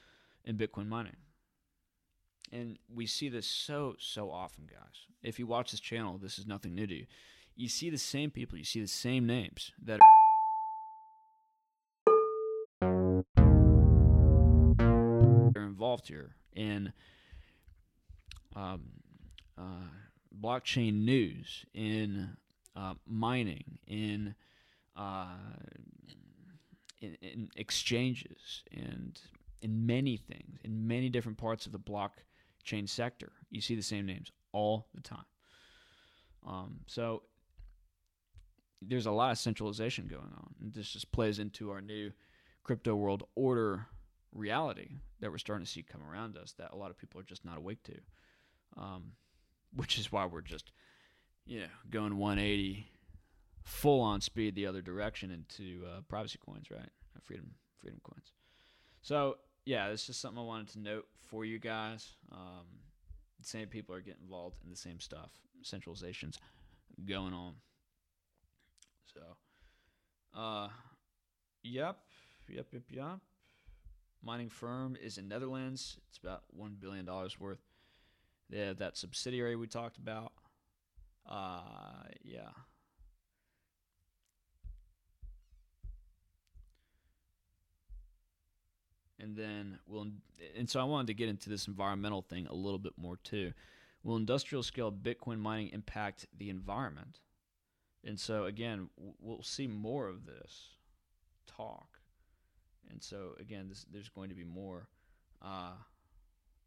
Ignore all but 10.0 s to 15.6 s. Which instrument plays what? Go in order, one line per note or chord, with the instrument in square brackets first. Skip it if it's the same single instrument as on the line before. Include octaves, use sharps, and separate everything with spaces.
[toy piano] A5
A4
[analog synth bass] F#2
[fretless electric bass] A1 B2 G#3 [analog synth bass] D#2
[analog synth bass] A#2
[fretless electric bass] A2 C3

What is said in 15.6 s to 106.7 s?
are involved here in um, uh, blockchain news, in uh, mining, in, uh, in, in exchanges, and in many things, in many different parts of the blockchain sector. You see the same names all the time. Um, so there's a lot of centralization going on. And this just plays into our new crypto world order reality that we're starting to see come around us that a lot of people are just not awake to. Um, which is why we're just, you know, going 180 full on speed the other direction into uh, privacy coins, right? Freedom, freedom coins. So yeah, this is something I wanted to note for you guys. Um, the same people are getting involved in the same stuff. Centralizations going on. So, uh, yep, yep, yep, yep. Mining firm is in Netherlands. It's about one billion dollars worth. They have that subsidiary we talked about. Uh, yeah. And then we'll, and so I wanted to get into this environmental thing a little bit more too. Will industrial scale Bitcoin mining impact the environment? And so again, we'll see more of this talk. And so again, this, there's going to be more. Uh,